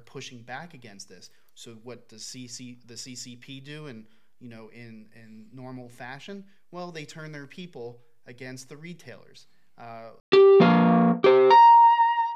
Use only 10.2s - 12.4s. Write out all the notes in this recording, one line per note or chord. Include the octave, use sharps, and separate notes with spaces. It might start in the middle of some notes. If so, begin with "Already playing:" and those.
G4
F3 A#3 B4 F5
G4 C5
A#5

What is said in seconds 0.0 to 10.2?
pushing back against this. So what does CC the CCP do? And you know, in in normal fashion, well, they turn their people against the retailers. Uh,